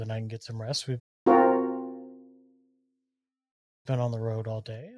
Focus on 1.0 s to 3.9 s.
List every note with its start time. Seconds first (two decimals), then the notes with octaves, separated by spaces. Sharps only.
1.26 C4 F4 F#4 A#4